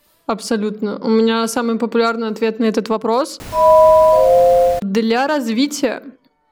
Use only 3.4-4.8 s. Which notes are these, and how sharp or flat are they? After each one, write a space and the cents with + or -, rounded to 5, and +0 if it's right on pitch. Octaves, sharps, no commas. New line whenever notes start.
D#5 +20 B5 +0
C5 +0 F5 +0